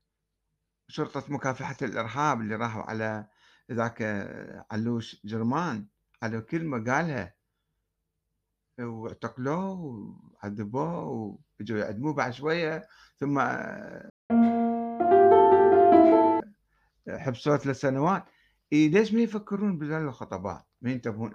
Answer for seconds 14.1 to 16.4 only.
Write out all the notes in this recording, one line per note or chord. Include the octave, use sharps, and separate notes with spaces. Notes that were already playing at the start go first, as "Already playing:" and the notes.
A#3
F4
G4
A4
G4
F4
E4
A4